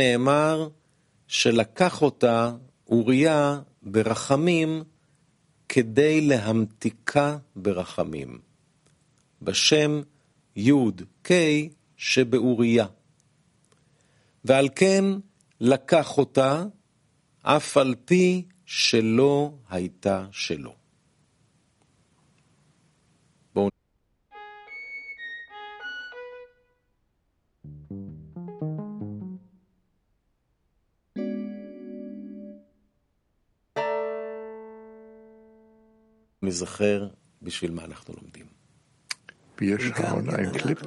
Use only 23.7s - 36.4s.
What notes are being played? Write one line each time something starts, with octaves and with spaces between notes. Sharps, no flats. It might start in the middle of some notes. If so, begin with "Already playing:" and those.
G#4
C#7
A#6
G#4
F#6
B4
D2
G2
D#2
F3
G#4
D#3
G#3
G#2
F#3
G#3 B3 C#4 D4 F#4 D5
A3 D5 A#5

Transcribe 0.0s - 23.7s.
נאמר שלקח אותה אוריה ברחמים כדי להמתיקה ברחמים, בשם י' ק' שבאוריה. ועל כן לקח אותה, אף על פי שלא הייתה שלו. בואו